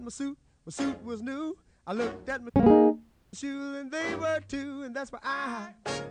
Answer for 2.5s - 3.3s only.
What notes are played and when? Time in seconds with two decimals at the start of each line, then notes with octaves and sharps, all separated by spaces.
2.56 C#4
2.59 A#3
2.63 B3
2.66 G#4
2.70 D#4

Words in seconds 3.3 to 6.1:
shoes and they were too, and that's why I,